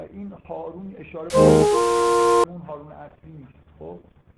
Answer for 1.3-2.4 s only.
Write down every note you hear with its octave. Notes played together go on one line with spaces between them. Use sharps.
D#2 D#3 G#3 C5
A#4
G#4
F4 A#4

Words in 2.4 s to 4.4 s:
به اون هارون اصلی نیست. خب